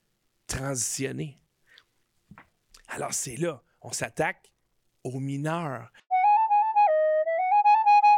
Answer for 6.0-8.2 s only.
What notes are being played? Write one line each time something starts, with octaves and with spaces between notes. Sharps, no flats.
F#5
G#5
A5
G#5
A5
G#5
D#5
E5
F#5
G#5
G#5
A5
G#5
G#5